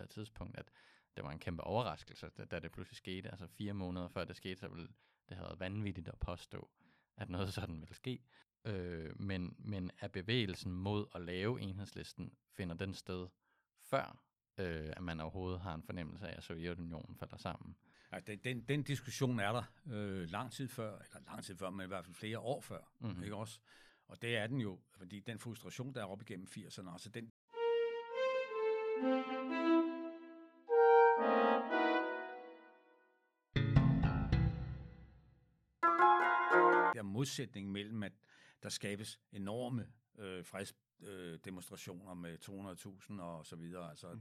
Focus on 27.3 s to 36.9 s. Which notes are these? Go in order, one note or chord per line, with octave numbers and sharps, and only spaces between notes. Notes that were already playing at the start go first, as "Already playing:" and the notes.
A#4
C5
A4
C4
E4
A#4 G5
A3 A#3 C4 C#4 D#4 D#5
D#4 E4 F#4 A#4 B4
A2 C#3
F#1 C3 E3 A3
G#1 F2
C2 A2 E3
E4 D6
F4 G#5
B4 F5 A#5
F3 D#4 F4 A#4
D4